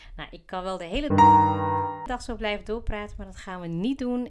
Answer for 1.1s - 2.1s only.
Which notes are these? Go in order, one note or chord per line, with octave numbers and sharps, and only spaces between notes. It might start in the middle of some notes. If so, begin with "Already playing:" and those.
Already playing: G2 D#3
A#5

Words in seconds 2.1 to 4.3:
dag zo blijven doorpraten. Maar dat gaan we niet doen.